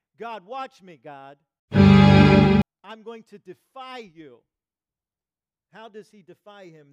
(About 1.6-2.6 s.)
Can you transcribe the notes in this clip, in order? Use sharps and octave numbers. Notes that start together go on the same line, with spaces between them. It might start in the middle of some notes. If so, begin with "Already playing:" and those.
G1 D2 G3 G#4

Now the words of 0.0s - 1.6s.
God, watch me, God.